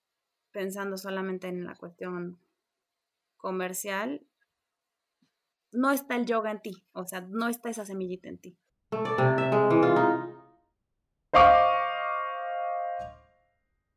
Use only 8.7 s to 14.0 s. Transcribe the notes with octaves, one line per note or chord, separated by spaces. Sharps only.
A3
D5
C3
E5
G#3
E3
F4
D#4
C5 D#5 F5 C#6 D6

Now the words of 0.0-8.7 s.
pensando solamente en la cuestión comercial, no está el yoga en ti, o sea, no está esa semillita en ti.